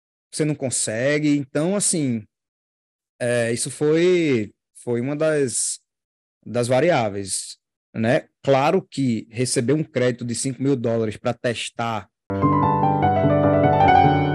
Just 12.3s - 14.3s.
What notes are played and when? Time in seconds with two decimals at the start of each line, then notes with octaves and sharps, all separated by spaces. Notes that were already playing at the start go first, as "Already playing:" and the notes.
Already playing: G2
12.42 D3 C6
12.52 B5
12.62 G2 A5
12.82 D3 G5
13.02 G2 F#5
13.16 E5
13.23 D3
13.30 D5
13.43 G2 D5
13.53 E5
13.63 D3 F#5
13.73 A5
13.80 G5
13.83 F#2 F#5
13.95 G5
14.04 D3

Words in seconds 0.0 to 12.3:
você não consegue. Então, assim, é, isso foi, foi uma das, das variáveis né? Claro que receber um crédito de 5 mil dólares para testar